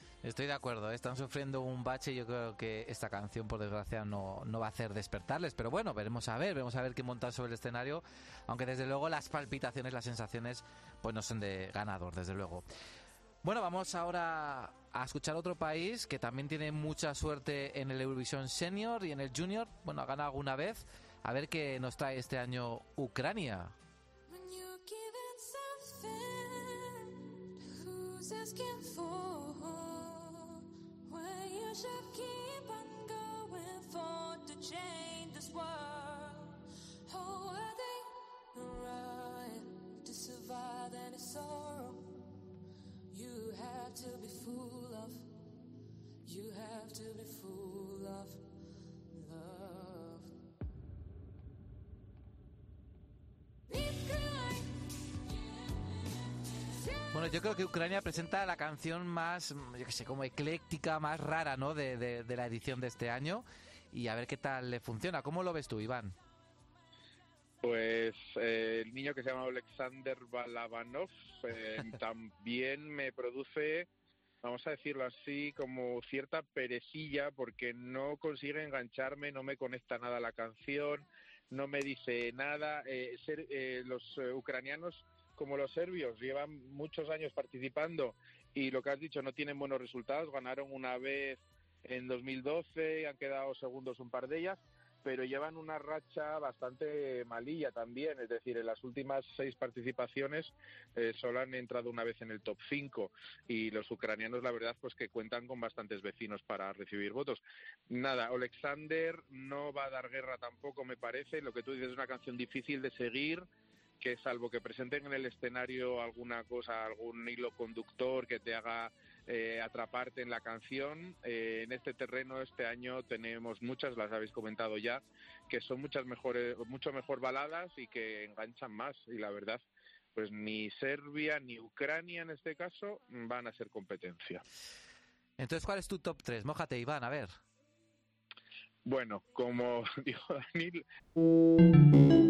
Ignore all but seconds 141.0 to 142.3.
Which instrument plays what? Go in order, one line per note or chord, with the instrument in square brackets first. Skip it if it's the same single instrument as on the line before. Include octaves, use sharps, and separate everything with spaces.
[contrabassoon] E3
[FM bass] F3
D3
[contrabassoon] C#2
[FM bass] E4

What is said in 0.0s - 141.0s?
Estoy de acuerdo, ¿eh? están sufriendo un bache yo creo que esta canción, por desgracia, no, no va a hacer despertarles. Pero bueno, veremos a ver, veremos a ver qué montan sobre el escenario. Aunque desde luego las palpitaciones, las sensaciones, pues no son de ganador, desde luego. Bueno, vamos ahora a escuchar otro país que también tiene mucha suerte en el Eurovisión Senior y en el Junior. Bueno, ha ganado alguna vez. A ver qué nos trae este año Ucrania. You have to be full of, you have to be full of love. Bueno, yo creo que Ucrania presenta la canción más, yo qué sé, como ecléctica, más rara, ¿no? De, de- de la edición de este año. Y a ver qué tal le funciona. ¿Cómo lo ves tú, Iván? Pues eh, el niño que se llama Alexander Balabanov eh, también me produce, vamos a decirlo así, como cierta perecilla porque no consigue engancharme, no me conecta nada a la canción, no me dice nada. Eh, ser- eh, los eh, ucranianos como los serbios llevan muchos años participando y lo que has dicho no tienen buenos resultados. Ganaron una vez en 2012 y han quedado segundos un par de ellas pero llevan una racha bastante malilla también, es decir, en las últimas seis participaciones eh, solo han entrado una vez en el top 5 y los ucranianos la verdad pues que cuentan con bastantes vecinos para recibir votos. Nada, Alexander no va a dar guerra tampoco me parece, lo que tú dices es una canción difícil de seguir que salvo que presenten en el escenario alguna cosa, algún hilo conductor que te haga eh, atraparte en la canción, eh, en este terreno este año tenemos muchas, las habéis comentado ya, que son muchas mejores, mucho mejor baladas y que enganchan más. Y la verdad, pues ni Serbia ni Ucrania en este caso van a ser competencia. Entonces, ¿cuál es tu top 3? Mójate, Iván, a ver. Bueno, como dijo Dani,